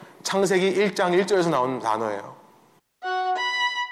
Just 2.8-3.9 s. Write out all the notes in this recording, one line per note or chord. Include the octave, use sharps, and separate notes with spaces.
F#4 F#5
B5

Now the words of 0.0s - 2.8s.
창세기 1장 1절에서 나오는 단어예요.